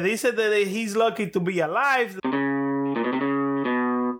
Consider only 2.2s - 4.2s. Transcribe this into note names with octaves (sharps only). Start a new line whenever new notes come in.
C3
C#3
A#2
B2
C3
C#3
B2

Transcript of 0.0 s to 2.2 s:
me dice de, de He's Lucky to Be Alive.